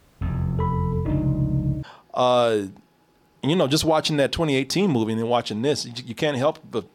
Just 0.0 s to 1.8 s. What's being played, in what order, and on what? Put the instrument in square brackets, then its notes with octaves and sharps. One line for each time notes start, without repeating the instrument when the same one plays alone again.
[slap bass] F1 E2
[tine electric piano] A4 B5
[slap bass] F1 C#2 [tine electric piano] D4 D#4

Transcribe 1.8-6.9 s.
Uh, you know, just watching that 2018 movie and then watching this, you, can't help but